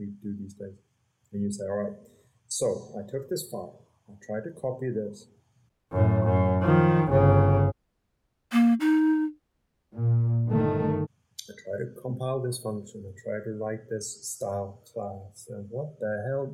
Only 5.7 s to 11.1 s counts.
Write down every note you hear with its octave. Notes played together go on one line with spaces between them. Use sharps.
F#2 A2
F#2
D#3 F3
G1 C#3
A#3
D#4
A#2
G1 D#3 A3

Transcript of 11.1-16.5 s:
I try to compile this function, I try to write this style class, and what the hell?